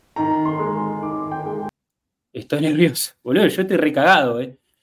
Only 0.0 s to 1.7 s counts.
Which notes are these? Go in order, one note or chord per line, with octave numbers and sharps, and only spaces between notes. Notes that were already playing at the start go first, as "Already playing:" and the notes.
D#3 A#5
C6
G#3
D#3 D6
G5
G#3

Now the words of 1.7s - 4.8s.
Estoy nervioso. Boludo, yo estoy recagado, ¿eh?